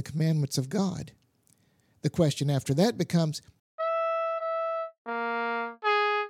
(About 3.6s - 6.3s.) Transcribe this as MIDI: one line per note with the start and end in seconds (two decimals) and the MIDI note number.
3.79 4.38 76
4.40 4.86 76
5.07 5.71 58
5.84 6.23 68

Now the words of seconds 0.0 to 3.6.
commandments of God. The question after that becomes